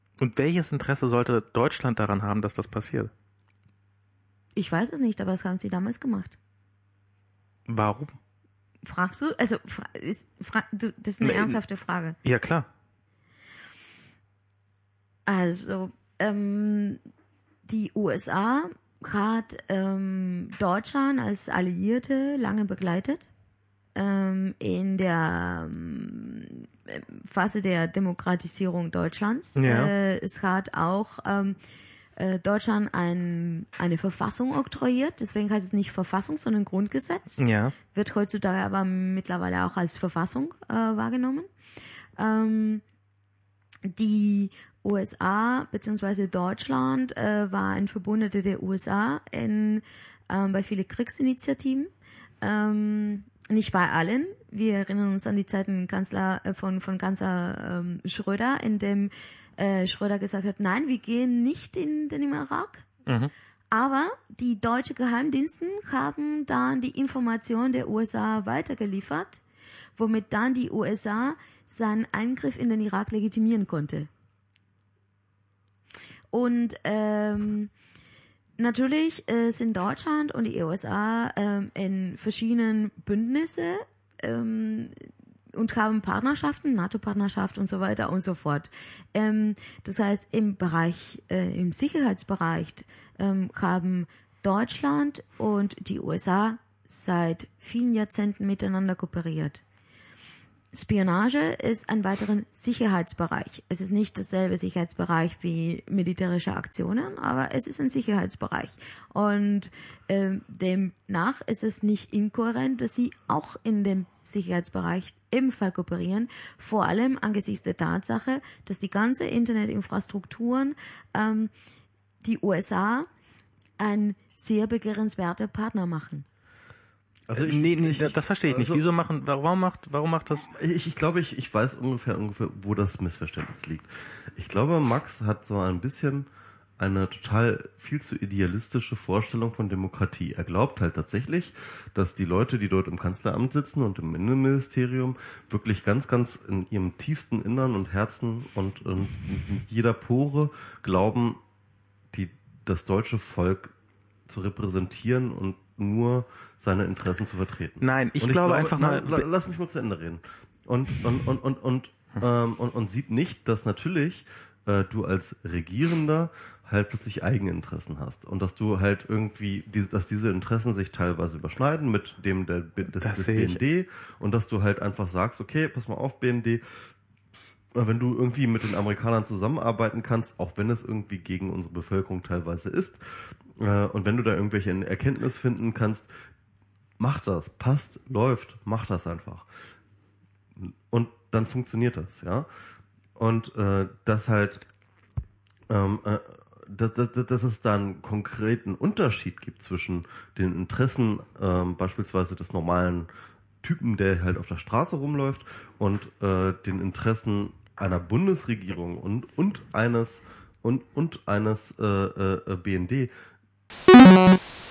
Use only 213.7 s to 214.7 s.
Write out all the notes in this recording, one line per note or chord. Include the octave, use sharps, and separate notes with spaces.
F#4
B3
C4
F#3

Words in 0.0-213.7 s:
Und welches Interesse sollte Deutschland daran haben, dass das passiert? Ich weiß es nicht, aber das haben sie damals gemacht. Warum? Fragst du? Also, ist, fra du, das ist eine Nee, ernsthafte Frage. Ja, klar. Also, ähm, die USA hat ähm, Deutschland als Alliierte lange begleitet ähm, in der ähm, Phase der Demokratisierung Deutschlands. Ja. Äh, es hat auch ähm, äh, Deutschland ein, eine Verfassung oktroyiert. Deswegen heißt es nicht Verfassung, sondern Grundgesetz. Ja. Wird heutzutage aber mittlerweile auch als Verfassung äh, wahrgenommen. Ähm, die USA bzw. Deutschland äh, war ein Verbündeter der USA in, ähm, bei vielen Kriegsinitiativen. Ähm, nicht bei allen. Wir erinnern uns an die Zeiten Kanzler äh, von von Kanzler ähm, Schröder, in dem äh, Schröder gesagt hat, nein, wir gehen nicht in den Irak. Aber die deutsche Geheimdiensten haben dann die Information der USA weitergeliefert, womit dann die USA seinen Eingriff in den Irak legitimieren konnte. Und ähm, natürlich äh, sind Deutschland und die USA ähm, in verschiedenen Bündnisse ähm, und haben Partnerschaften, NATO-Partnerschaft und so weiter und so fort. Ähm, das heißt, im Bereich, äh, im Sicherheitsbereich ähm, haben Deutschland und die USA seit vielen Jahrzehnten miteinander kooperiert. Spionage ist ein weiterer Sicherheitsbereich. Es ist nicht dasselbe Sicherheitsbereich wie militärische Aktionen, aber es ist ein Sicherheitsbereich. Und ähm, demnach ist es nicht inkohärent, dass sie auch in dem Sicherheitsbereich ebenfalls kooperieren, vor allem angesichts der Tatsache, dass die ganze Internetinfrastrukturen ähm, die USA ein sehr begehrenswerter Partner machen. Also Äh, nee, nee, das verstehe ich nicht. also- Wieso machen, warum macht, warum macht das? Ich, ich glaube, ich, ich weiß ungefähr, ungefähr, wo das Missverständnis liegt. Ich glaube, Max hat so ein bisschen eine total viel zu idealistische Vorstellung von Demokratie. Er glaubt halt tatsächlich, dass die Leute, die dort im Kanzleramt sitzen und im Innenministerium, wirklich ganz, ganz in ihrem tiefsten Innern und Herzen und in jeder Pore glauben, die, das deutsche Volk zu repräsentieren und nur seine Interessen zu vertreten. Nein, ich Und glaube einfach mal- na, la- lass mich mal zu Ende reden. Und und und und und ähm, und, und sieht nicht, dass natürlich äh, du als Regierender halt plötzlich Eigeninteressen hast und dass du halt irgendwie, die, dass diese Interessen sich teilweise überschneiden mit dem der, des, Das des sehe ich. BND und dass du halt einfach sagst, okay, pass mal auf, BND, wenn du irgendwie mit den Amerikanern zusammenarbeiten kannst, auch wenn es irgendwie gegen unsere Bevölkerung teilweise ist, äh, und wenn du da irgendwelche Erkenntnis finden kannst, mach das, passt, läuft, mach das einfach. Und dann funktioniert das, ja. Und äh, das halt, ähm, äh, dass, dass, dass es da einen konkreten Unterschied gibt zwischen den Interessen ähm, beispielsweise des normalen Typen, der halt auf der Straße rumläuft, und äh, den Interessen einer Bundesregierung und und eines und und eines äh, äh, BND.